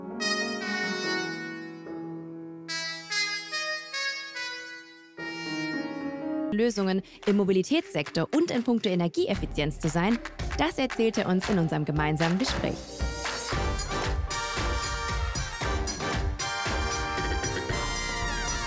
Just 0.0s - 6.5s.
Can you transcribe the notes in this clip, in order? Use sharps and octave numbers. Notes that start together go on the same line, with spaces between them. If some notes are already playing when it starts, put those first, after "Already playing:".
Already playing: F#3 G#3 C#4
A#3
G#3 D#5
A#3
G#3 F#4
F#3
E3
E3
E4
G#4
D#5
C#5
B4
E3 A#4
D#3
C#4
C#4
D#4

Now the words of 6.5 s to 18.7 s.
Lösungen im Mobilitätssektor und in puncto Energieeffizienz zu sein, das erzählt er uns in unserem gemeinsamen Gespräch.